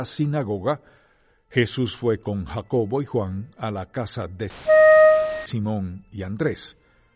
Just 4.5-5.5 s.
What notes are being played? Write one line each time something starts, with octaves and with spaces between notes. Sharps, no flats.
D#5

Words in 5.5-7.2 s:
Simón y Andrés.